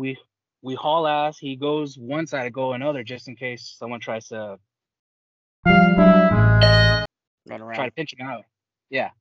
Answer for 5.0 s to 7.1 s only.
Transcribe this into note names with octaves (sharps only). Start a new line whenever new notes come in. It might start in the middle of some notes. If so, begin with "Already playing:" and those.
F3 G3 F5
F#3 G3 D4 E4
A1 A2 G#3
D#5